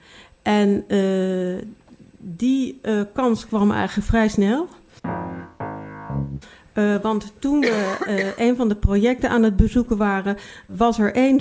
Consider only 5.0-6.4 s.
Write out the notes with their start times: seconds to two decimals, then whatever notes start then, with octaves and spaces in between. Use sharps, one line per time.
5.04 G#1 F2
5.60 G#1
6.10 C#2